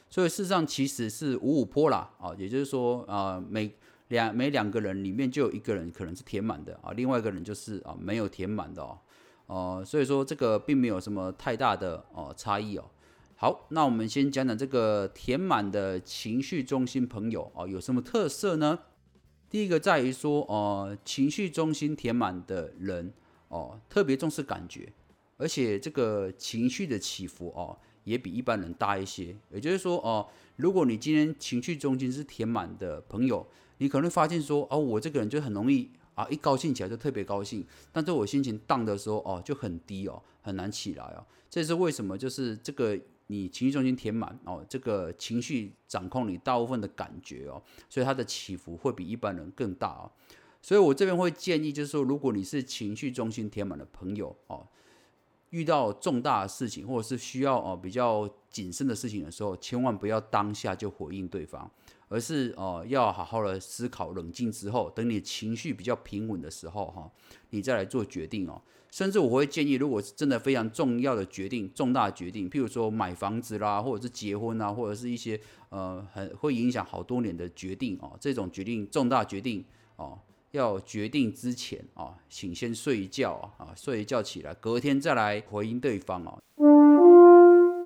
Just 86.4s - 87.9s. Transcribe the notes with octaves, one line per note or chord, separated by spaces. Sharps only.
D4
F4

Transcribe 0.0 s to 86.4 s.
所以事实上其实是五五坡啦啊，也就是说啊每两每两个人里面就有一个人可能是填满的啊，另外一个人就是啊没有填满的哦。哦，所以说这个并没有什么太大的哦差异哦。好，那我们先讲讲这个填满的情绪中心朋友哦有什么特色呢？第一个在于说，呃，情绪中心填满的人，哦，特别重视感觉，而且这个情绪的起伏，哦，也比一般人大一些。也就是说，哦，如果你今天情绪中心是填满的朋友，你可能发现说，哦，我这个人就很容易啊，一高兴起来就特别高兴，但是我心情荡的时候，哦，就很低哦，很难起来哦。这是为什么？就是这个。你情绪中心填满哦，这个情绪掌控你大部分的感觉哦，所以它的起伏会比一般人更大哦。所以我这边会建议，就是说，如果你是情绪中心填满的朋友哦。遇到重大的事情，或者是需要哦比较谨慎的事情的时候，千万不要当下就回应对方，而是哦要好好的思考、冷静之后，等你情绪比较平稳的时候哈，你再来做决定哦。甚至我会建议，如果是真的非常重要的决定、重大决定，譬如说买房子啦，或者是结婚啊，或者是一些呃很会影响好多年的决定哦，这种决定重大决定哦。要决定之前哦，请先睡一觉啊，睡一觉起来，隔天再来回应对方哦。